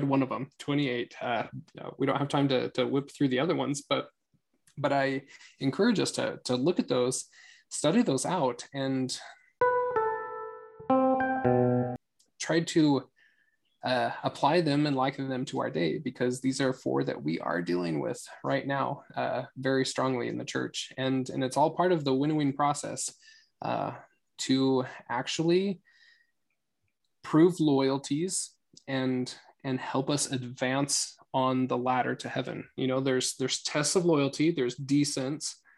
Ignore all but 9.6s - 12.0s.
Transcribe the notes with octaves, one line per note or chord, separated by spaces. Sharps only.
B4
A4
C4
G5
B2